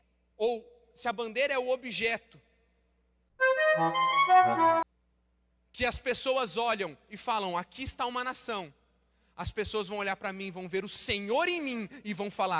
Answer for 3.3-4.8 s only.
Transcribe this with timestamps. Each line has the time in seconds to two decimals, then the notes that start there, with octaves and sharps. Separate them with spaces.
3.41 C5
3.58 D#5
3.76 E3
3.94 C6
4.12 C#6
4.29 F#4
4.44 A#2
4.57 E4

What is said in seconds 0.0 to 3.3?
ou se a bandeira é o objeto,